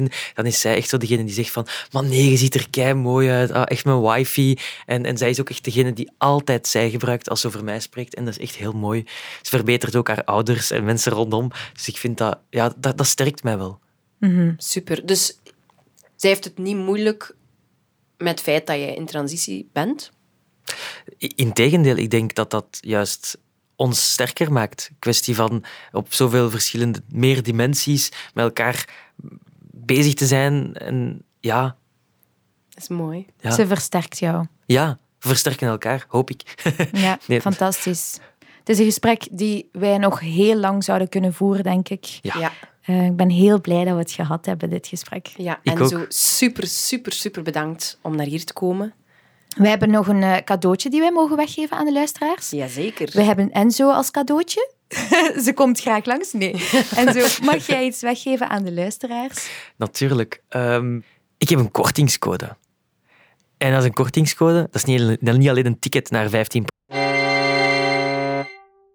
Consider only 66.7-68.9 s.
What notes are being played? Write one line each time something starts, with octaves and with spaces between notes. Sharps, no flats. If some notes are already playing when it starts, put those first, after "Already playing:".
C#3 G4 C7